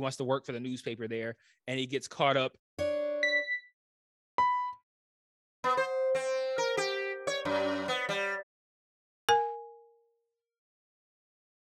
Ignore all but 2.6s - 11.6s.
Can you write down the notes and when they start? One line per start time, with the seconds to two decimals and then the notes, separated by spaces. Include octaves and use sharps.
2.79 D4 C#5
3.23 B6
4.38 B5
5.64 B3
5.77 C5
6.15 C4
6.58 A#4
6.77 G4
7.27 C#5
7.45 F#2
7.88 B3
8.09 G3
9.29 A#4 G#5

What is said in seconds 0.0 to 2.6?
wants to work for the newspaper there. And he gets caught up